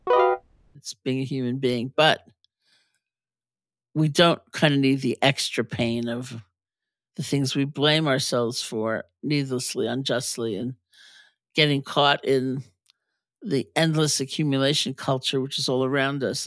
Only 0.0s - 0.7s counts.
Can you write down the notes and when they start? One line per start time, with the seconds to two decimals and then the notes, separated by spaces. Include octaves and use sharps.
0.07 F#4
0.10 B4
0.13 D#5
0.16 G4
0.19 F5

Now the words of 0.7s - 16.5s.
It's being a human being, but we don't kind of need the extra pain of the things we blame ourselves for needlessly, unjustly, and getting caught in the endless accumulation culture, which is all around us.